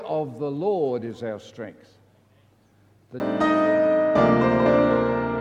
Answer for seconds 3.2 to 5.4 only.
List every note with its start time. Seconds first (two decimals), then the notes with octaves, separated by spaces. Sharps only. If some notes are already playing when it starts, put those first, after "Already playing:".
Already playing: A2 G3 C4 D4 D#4
3.40 D#4 D#5
4.15 D2 C3 F3 A#3 D4 D5
4.41 C5
4.59 C5
4.65 D4 D5
4.91 A#4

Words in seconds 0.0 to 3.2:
of the Lord is our strength the